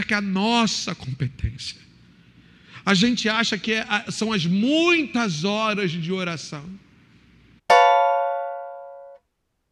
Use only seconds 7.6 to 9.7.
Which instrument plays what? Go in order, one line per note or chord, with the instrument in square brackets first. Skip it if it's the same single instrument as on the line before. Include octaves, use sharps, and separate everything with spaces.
[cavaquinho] B4 C#5 F5 A5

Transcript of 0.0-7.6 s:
que é a nossa competência, a gente acha que é, são as muitas horas de oração.